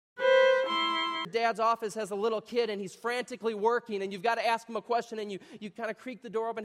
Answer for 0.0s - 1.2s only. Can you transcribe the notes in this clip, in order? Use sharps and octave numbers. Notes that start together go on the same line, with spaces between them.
B4 C5
E4 C6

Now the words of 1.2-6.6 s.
dad's office as a little kid and he's frantically working and you've got to ask him a question and you, you kind of creak the door open.